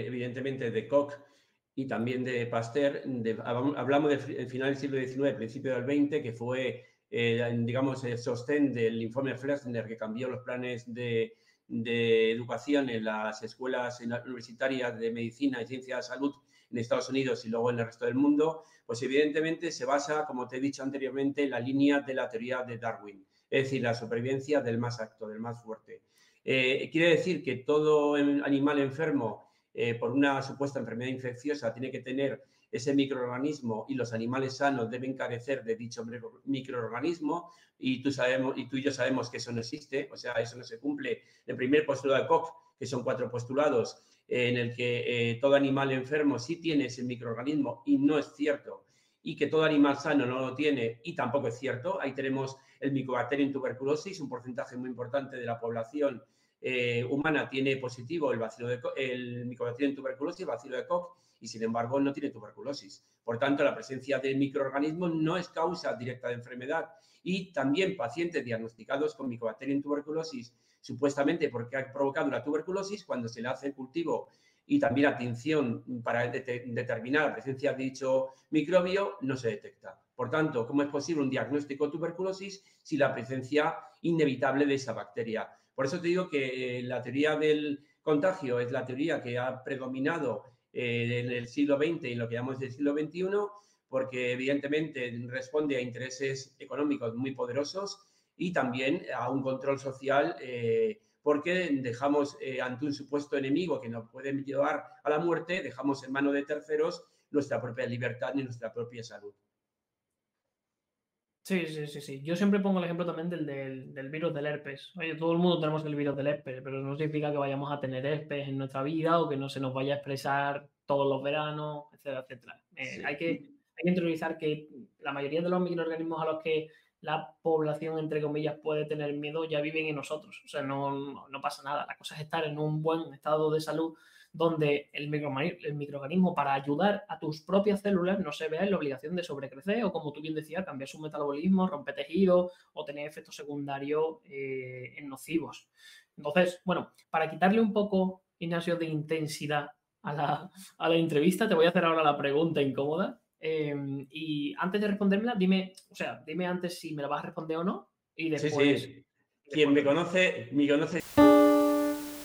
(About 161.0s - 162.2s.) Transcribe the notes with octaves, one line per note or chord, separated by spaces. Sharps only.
D4 G#4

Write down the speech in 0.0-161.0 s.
evidentemente de Koch y también de Pasteur, hablamos del final del siglo XIX, principio del XX, que fue, eh, digamos, el sostén del informe Flexner que cambió los planes de, de educación en las escuelas universitarias de medicina y ciencia de salud en Estados Unidos y luego en el resto del mundo, pues evidentemente se basa, como te he dicho anteriormente, en la línea de la teoría de Darwin, es decir, la supervivencia del más acto, del más fuerte. Eh, quiere decir que todo animal enfermo eh, por una supuesta enfermedad infecciosa tiene que tener ese microorganismo y los animales sanos deben carecer de dicho microorganismo y tú, sabemos, y tú y yo sabemos que eso no existe, o sea, eso no se cumple. El primer postulado de Koch, que son cuatro postulados, en el que eh, todo animal enfermo sí tiene ese microorganismo y no es cierto, y que todo animal sano no lo tiene y tampoco es cierto. Ahí tenemos el Mycobacterium tuberculosis, un porcentaje muy importante de la población eh, humana tiene positivo el, bacilo de, el Mycobacterium tuberculosis, el bacilo de Koch, y sin embargo no tiene tuberculosis. Por tanto, la presencia de microorganismos no es causa directa de enfermedad. Y también pacientes diagnosticados con Mycobacterium tuberculosis, supuestamente porque ha provocado la tuberculosis, cuando se le hace el cultivo y también atención para determinar la presencia de dicho microbio, no se detecta. Por tanto, ¿cómo es posible un diagnóstico de tuberculosis si la presencia inevitable de esa bacteria? Por eso te digo que eh, la teoría del contagio es la teoría que ha predominado eh, en el siglo XX y lo que llamamos el siglo XXI, porque evidentemente responde a intereses económicos muy poderosos y también a un control social, eh, porque dejamos ante un supuesto enemigo que nos puede llevar a la muerte, dejamos en manos de terceros nuestra propia libertad y nuestra propia salud. Sí, sí, sí, sí. Yo siempre pongo el ejemplo también del, del, virus del herpes. Oye, todo el mundo tenemos el virus del herpes, pero no significa que vayamos a tener herpes en nuestra vida o que no se nos vaya a expresar todos los veranos, etcétera, etcétera. Eh, hay, que, hay que interiorizar que la mayoría de los microorganismos a los que la población, entre comillas, puede tener miedo ya viven en nosotros. O sea, no, no pasa nada. La cosa es estar en un buen estado de salud donde el, microorganismo para ayudar a tus propias células no se vea en la obligación de sobrecrecer o, como tú bien decías, cambiar su metabolismo, romper tejidos o tener efectos secundarios eh, nocivos. Entonces, bueno, para quitarle un poco, Ignacio, de intensidad a la, a la entrevista, te voy a hacer ahora la pregunta incómoda. Em, y antes de respondérmela, dime, o sea, dime antes si me la vas a responder o no. Y después, quien me conoce, me conoce